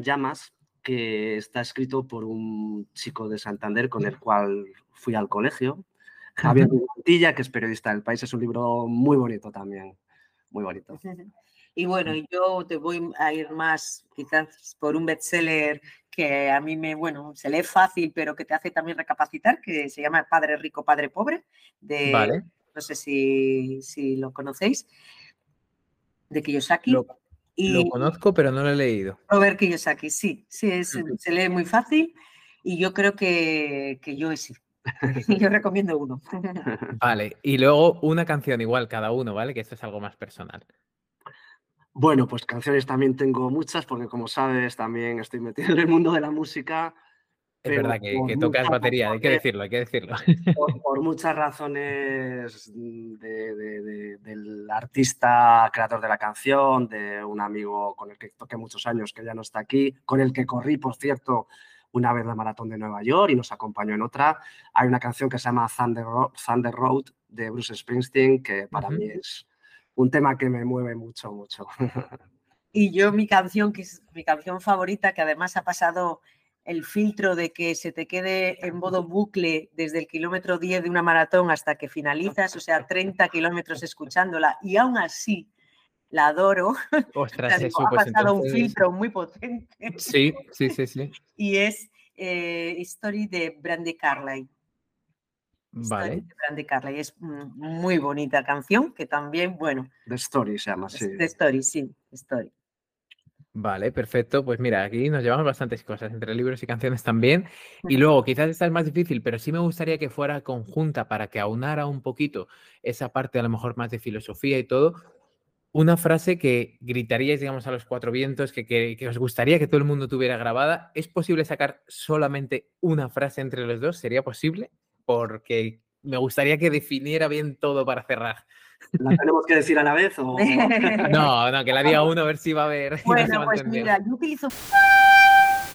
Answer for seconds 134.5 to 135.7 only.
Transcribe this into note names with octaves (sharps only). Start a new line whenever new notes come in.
G5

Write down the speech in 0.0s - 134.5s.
llamas, que está escrito por un chico de Santander con el cual fui al colegio, Javier Montilla, que es periodista del país. Es un libro muy bonito también, muy bonito. Y bueno, yo te voy a ir más quizás por un bestseller que a mí me, bueno, se lee fácil, pero que te hace también recapacitar, que se llama Padre Rico, Padre Pobre, de, no sé si, si, lo conocéis, de Kiyosaki. Lo, y, lo, conozco, pero no lo he leído. Robert Kiyosaki, sí, sí, es, se lee muy fácil y yo creo que, que yo sí. yo recomiendo uno. Vale, y luego una canción igual cada uno, ¿vale? Que esto es algo más personal. Bueno, pues canciones también tengo muchas, porque como sabes, también estoy metido en el mundo de la música. Es verdad que, que tocas batería, hay que decirlo, hay que decirlo. Por, muchas razones del artista creador de la canción, de un amigo con el que toqué muchos años que ya no está aquí, con el que corrí, por cierto, una vez la maratón de Nueva York y nos acompañó en otra. Hay una canción que se llama Thunder, Thunder Road de Bruce Springsteen, que para mí es un tema que me mueve mucho, mucho. Y yo mi canción, que es mi canción favorita, que además ha pasado el filtro de que se te quede en modo bucle desde el kilómetro 10 de una maratón hasta que finalizas, o sea, 30 kilómetros escuchándola, y aún así la adoro. Ostras, ha pues pasado un filtro muy potente. Sí, sí, sí, sí. Y es eh, Story de Brandy Carlyle. Vale. Grande Carla y es muy bonita canción que también, bueno. The Story se llama, sí. The Story, sí, Story. Vale, perfecto. Pues mira, aquí nos llevamos bastantes cosas, entre libros y canciones también. Y luego, quizás esta es más difícil, pero sí me gustaría que fuera conjunta para que aunara un poquito esa parte a lo mejor más de filosofía y todo. Una frase que gritaríais, digamos, a los cuatro vientos, que, que, que os gustaría que todo el mundo tuviera grabada. ¿Es posible sacar solamente una frase entre los dos? ¿Sería posible? porque me gustaría que definiera bien todo para cerrar. ¿La tenemos que decir a la vez? O... no, no, que la diga uno a ver si va a ver. Bueno, pues mira, yo utilizo